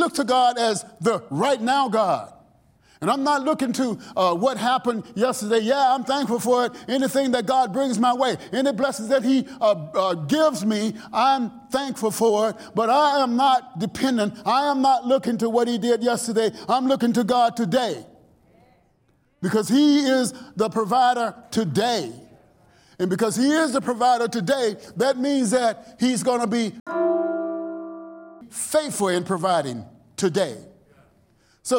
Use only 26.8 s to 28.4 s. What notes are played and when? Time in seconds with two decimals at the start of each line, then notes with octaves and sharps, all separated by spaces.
26.87 G3 E4 F4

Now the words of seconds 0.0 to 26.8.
look to God as the right now God. And I'm not looking to uh, what happened yesterday. Yeah, I'm thankful for it. Anything that God brings my way, any blessings that He uh, uh, gives me, I'm thankful for it. But I am not dependent. I am not looking to what He did yesterday. I'm looking to God today. Because He is the provider today. And because He is the provider today, that means that He's going to be